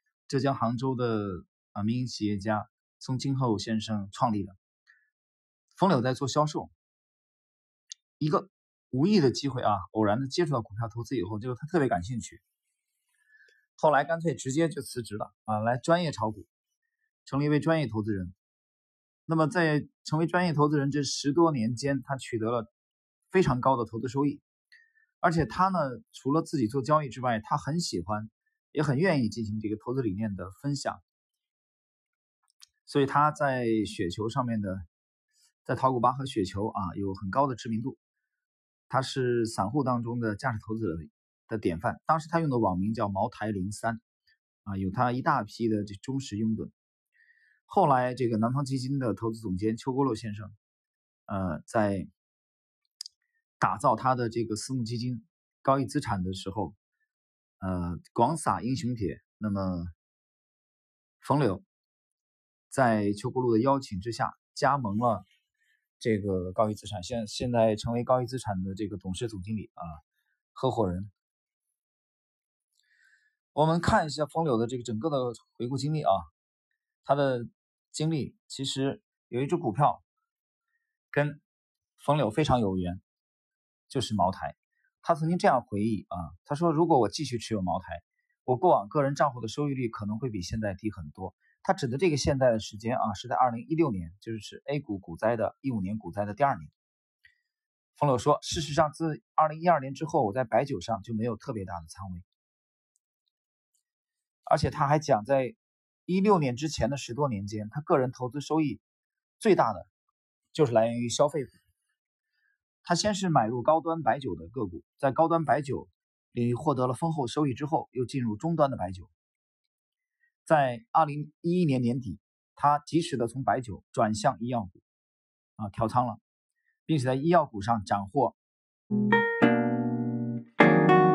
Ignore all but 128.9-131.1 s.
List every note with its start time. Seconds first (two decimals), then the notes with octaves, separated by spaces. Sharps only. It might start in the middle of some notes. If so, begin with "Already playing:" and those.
Already playing: B2 G#3
129.12 A#4
129.42 B2 A#3 D4
130.60 F2 D#3 F#3 A#3 D4 G#4
130.89 F#4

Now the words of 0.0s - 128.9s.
浙江杭州的啊民营企业家宋今后先生创立的。冯柳在做销售，一个。无意的机会啊，偶然的接触到股票投资以后，就他特别感兴趣。后来干脆直接就辞职了啊，来专业炒股，成了一位专业投资人。那么在成为专业投资人这十多年间，他取得了非常高的投资收益。而且他呢，除了自己做交易之外，他很喜欢，也很愿意进行这个投资理念的分享。所以他在雪球上面的，在淘股吧和雪球啊，有很高的知名度。他是散户当中的价值投资者的典范。当时他用的网名叫茅台零三，啊，有他一大批的这忠实拥趸。后来，这个南方基金的投资总监邱国洛先生，呃，在打造他的这个私募基金高毅资产的时候，呃，广撒英雄帖。那么，冯柳在邱国洛的邀请之下，加盟了。这个高毅资产现现在成为高毅资产的这个董事总经理啊，合伙人。我们看一下冯柳的这个整个的回顾经历啊，他的经历其实有一只股票跟冯柳非常有缘，就是茅台。他曾经这样回忆啊，他说：“如果我继续持有茅台，我过往个人账户的收益率可能会比现在低很多。”他指的这个现在的时间啊，是在二零一六年，就是指 A 股股灾的一五年股灾的第二年。冯柳说，事实上，自二零一二年之后，我在白酒上就没有特别大的仓位，而且他还讲，在一六年之前的十多年间，他个人投资收益最大的就是来源于消费股。他先是买入高端白酒的个股，在高端白酒领域获得了丰厚收益之后，又进入中端的白酒。在二零一一年年底，他及时的从白酒转向医药股，啊调仓了，并且在医药股上斩获